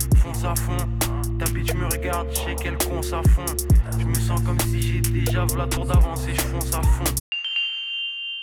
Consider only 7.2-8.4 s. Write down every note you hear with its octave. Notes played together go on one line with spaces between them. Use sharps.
F7
G7
F7